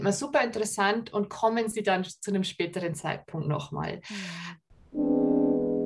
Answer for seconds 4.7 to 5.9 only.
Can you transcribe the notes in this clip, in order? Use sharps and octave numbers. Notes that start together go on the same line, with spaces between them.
E3 G#3 B3 C4 D4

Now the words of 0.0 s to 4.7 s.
wir super interessant und kommen sie dann zu einem späteren Zeitpunkt nochmal. Mhm.